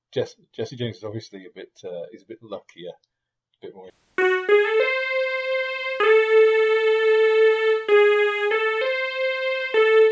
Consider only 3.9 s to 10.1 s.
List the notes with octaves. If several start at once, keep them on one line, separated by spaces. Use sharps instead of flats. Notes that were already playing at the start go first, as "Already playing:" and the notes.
F#4
G#4
A4
C5
G#4
A4
G#4
A4
C5
A4